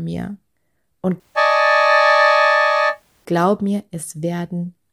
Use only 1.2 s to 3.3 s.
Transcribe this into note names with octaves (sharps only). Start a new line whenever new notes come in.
D5 D#5 G#5 A5 C#6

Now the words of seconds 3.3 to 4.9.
glaub mir, es werden